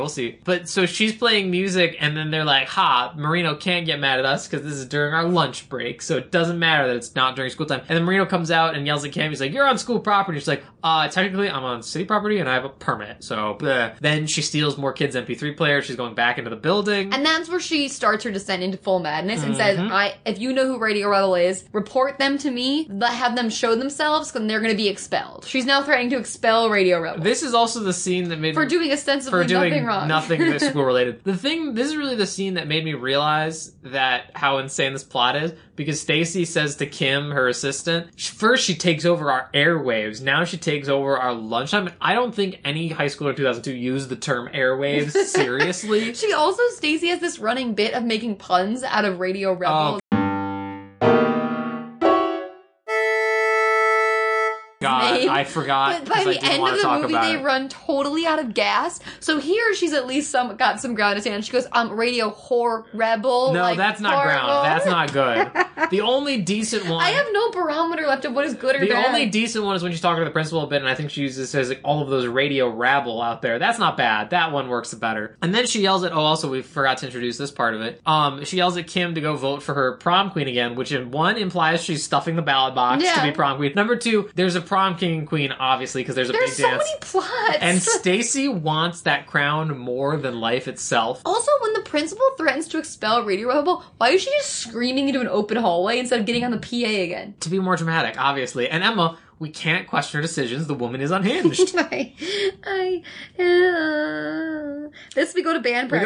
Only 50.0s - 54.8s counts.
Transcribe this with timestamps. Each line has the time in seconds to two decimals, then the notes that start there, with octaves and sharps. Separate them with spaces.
50.12 G2
51.01 B2 D#3 A3 A#3 G4
52.01 E4 F#4 G4 C#5
52.88 A4 E5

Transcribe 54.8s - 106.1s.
god, name. I forgot. But by the end of the movie, they it. run totally out of gas. So here, she's at least some got some ground to stand. She goes, "Um, Radio Whore Rebel." No, like, that's not ground. That's not good. The only decent one. I have no barometer left of what is good or The bad. only decent one is when she's talking to the principal a bit, and I think she uses says like all of those radio rabble out there. That's not bad. That one works better. And then she yells at. Oh, also we forgot to introduce this part of it. Um, she yells at Kim to go vote for her prom queen again, which in one implies she's stuffing the ballot box Yeah. to be prom queen. Number two, there's a prom king and queen obviously because there's a There's big so dance. many plots. and Stacy wants that crown more than life itself. also, when the principal threatens to expel Radio Rebel, why is she just screaming into an open hallway instead of getting on the PA again? To be more dramatic, obviously. And Emma, we can't question her decisions. The woman is unhinged. I, I, uh, this we go to band practice.